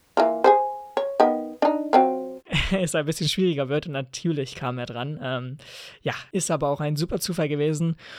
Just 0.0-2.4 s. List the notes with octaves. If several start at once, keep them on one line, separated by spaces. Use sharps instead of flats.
E3 A#3 F4
G#4 A4 C5
C#5
D#3 B3
D4 D#4
F#3 C4 F4